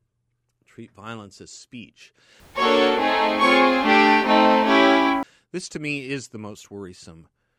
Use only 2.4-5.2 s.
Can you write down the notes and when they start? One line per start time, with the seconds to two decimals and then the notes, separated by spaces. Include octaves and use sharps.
2.57 A#3 D4 F#4 A4 C#5 C#6
2.99 A3 C4 D#4 G#4
3.40 C4 F4 G#4 C#5 C#6
3.83 A3 D4 G4
4.24 A3 C4 D#4
4.66 C#4 E4 G4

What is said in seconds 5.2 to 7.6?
This to me is the most worrisome